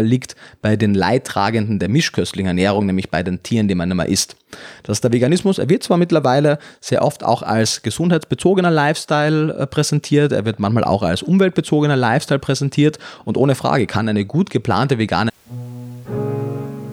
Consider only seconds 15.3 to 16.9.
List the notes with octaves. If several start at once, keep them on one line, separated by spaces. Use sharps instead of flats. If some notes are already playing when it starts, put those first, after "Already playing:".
B2
A#2 C#3 G#3